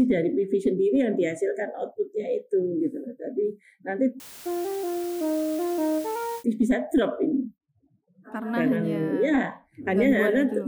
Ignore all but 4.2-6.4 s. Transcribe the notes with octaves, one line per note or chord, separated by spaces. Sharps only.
F4
G4
F4
D#4
F4
D#4
A4
A#4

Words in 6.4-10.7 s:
bisa drop ini karena hanya ya hanya hanya